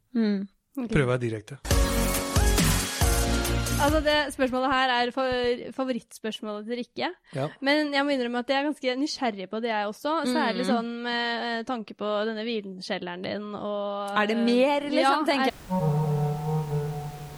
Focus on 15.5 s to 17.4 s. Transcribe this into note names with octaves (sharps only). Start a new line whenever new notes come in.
F#3
D#3
D3
D#3
D3
D#3
D3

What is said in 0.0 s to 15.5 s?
Mm. Prøve å være direkte. Altså, det spørsmålet her er favorittspørsmålet til Rikke. Ja. Men jeg må innrømme at jeg er ganske nysgjerrig på det, jeg også. Særlig Mm. sånn med tanke på denne vinkjelleren din og Er det mer, liksom, Ja, tenker er